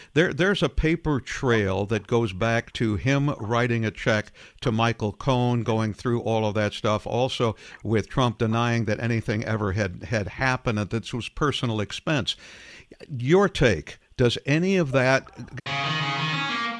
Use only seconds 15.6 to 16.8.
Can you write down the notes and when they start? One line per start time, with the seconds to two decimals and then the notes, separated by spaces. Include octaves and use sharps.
15.67 C#3
15.84 D#3
15.99 C#3
16.16 D#3
16.32 C#4
16.49 A#3